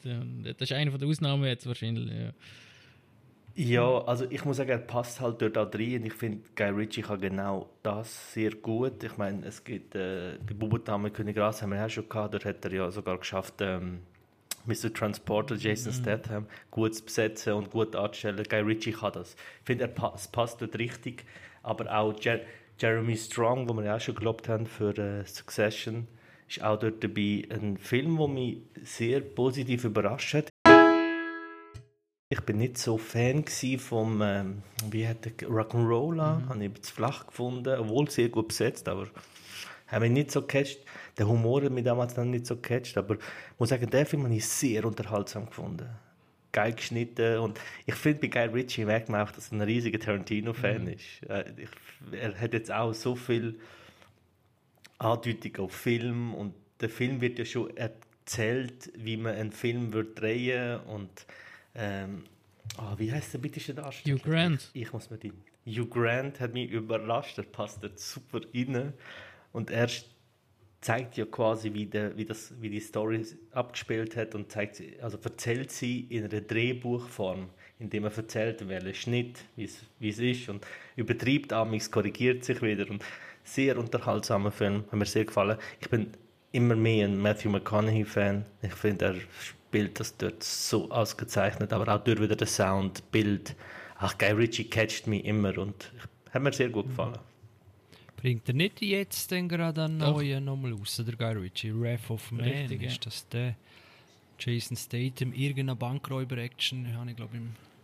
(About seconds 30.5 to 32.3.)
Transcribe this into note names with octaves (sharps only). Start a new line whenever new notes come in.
E4 G#4